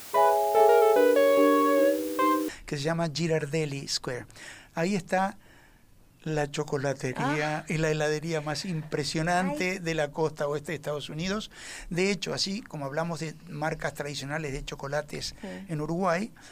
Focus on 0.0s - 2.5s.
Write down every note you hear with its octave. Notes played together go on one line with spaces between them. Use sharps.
G#4 B4 C#5 E5 G#5
G#4 A4 C#5 E5 G#5
A#4
A4
D4 G4 A#4 B4
C#5
D4 G4 A#4
D#4 G4 B4
D#4 G4 B4 C5